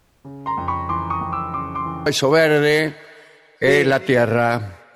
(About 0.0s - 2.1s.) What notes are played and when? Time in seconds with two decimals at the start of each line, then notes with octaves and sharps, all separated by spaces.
0.25 C#3
0.46 A#5 C6
0.57 F2
0.68 B5 C#6
0.89 E3 C6 D6
1.10 C#6 D#6
1.21 F2
1.32 D6 E6
1.53 C#3 C6 D6
1.75 C6 D6
1.85 E3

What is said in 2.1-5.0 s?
eso verde, es la tierra,